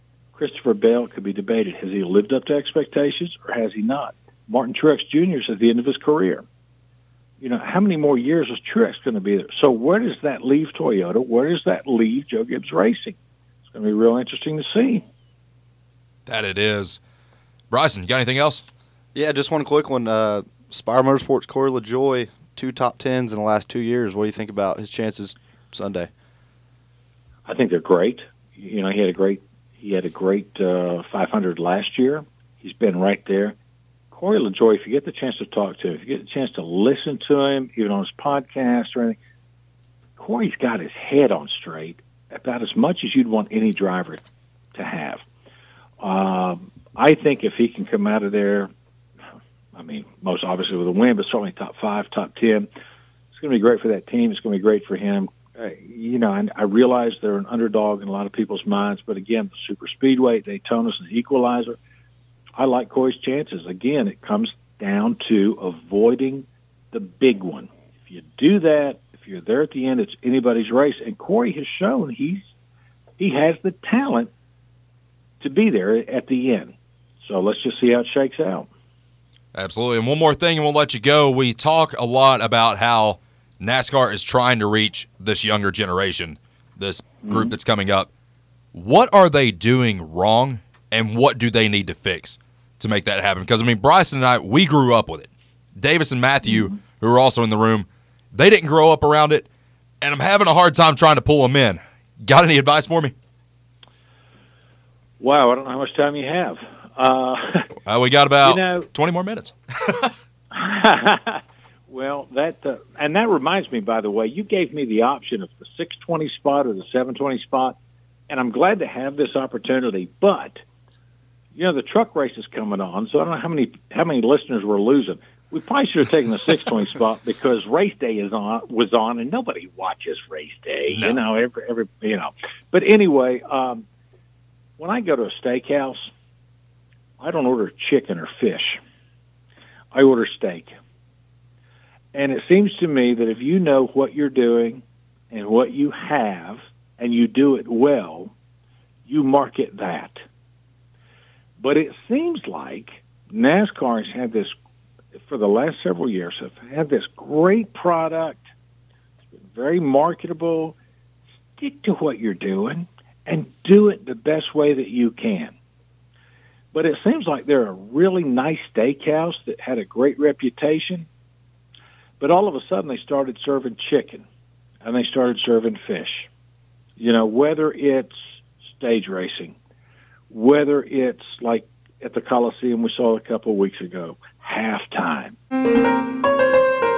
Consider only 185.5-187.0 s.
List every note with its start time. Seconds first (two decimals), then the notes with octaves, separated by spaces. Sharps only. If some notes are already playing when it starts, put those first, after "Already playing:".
Already playing: C4
185.65 A#3
185.75 C4
185.84 A#4
186.24 C#5
186.39 C5
186.53 C5
186.82 A#4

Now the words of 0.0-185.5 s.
Christopher Bell could be debated. Has he lived up to expectations or has he not? Martin Truex Jr. is at the end of his career. You know, how many more years is Truex going to be there? So where does that leave Toyota? Where does that leave Joe Gibbs Racing? It's going to be real interesting to see. That it is. Bryson, you got anything else? Yeah, just one quick one. Uh, Spire Motorsports, Corey LaJoie, two top tens in the last two years. What do you think about his chances Sunday? I think they're great. You know, he had a great he had a great uh, 500 last year. He's been right there. Corey LaJoie, if you get the chance to talk to him, if you get the chance to listen to him, even on his podcast or anything, Corey's got his head on straight about as much as you'd want any driver to have. Um, I think if he can come out of there, I mean, most obviously with a win, but certainly top five, top ten, it's going to be great for that team. It's going to be great for him. Uh, you know, and I realize they're an underdog in a lot of people's minds, but again, the super speedway, Daytona's an equalizer. I like Corey's chances. Again, it comes down to avoiding the big one. If you do that, if you're there at the end, it's anybody's race. And Corey has shown he's he has the talent to be there at the end. So let's just see how it shakes out. Absolutely. And one more thing, and we'll let you go. We talk a lot about how NASCAR is trying to reach this younger generation, this group mm-hmm. that's coming up. What are they doing wrong, and what do they need to fix to make that happen? Because, I mean, Bryson and I, we grew up with it. Davis and Matthew, mm-hmm. who are also in the room, they didn't grow up around it, and I'm having a hard time trying to pull them in. Got any advice for me? Wow, I don't know how much time you have. Uh, uh, we got about you know, 20 more minutes. well, that uh, and that reminds me, by the way, you gave me the option of the 620 spot or the 720 spot, and I'm glad to have this opportunity. But you know, the truck race is coming on, so I don't know how many how many listeners we're losing. We probably should have taken the 620 spot because race day is on was on, and nobody watches race day. No. You know, every every you know. But anyway, um, when I go to a steakhouse I don't order chicken or fish. I order steak. And it seems to me that if you know what you're doing and what you have and you do it well, you market that. But it seems like NASCAR has had this for the last several years have had this great product. It's been very marketable. Stick to what you're doing and do it the best way that you can. But it seems like they're a really nice steakhouse that had a great reputation. But all of a sudden they started serving chicken and they started serving fish. You know, whether it's stage racing, whether it's like at the Coliseum we saw a couple of weeks ago, halftime.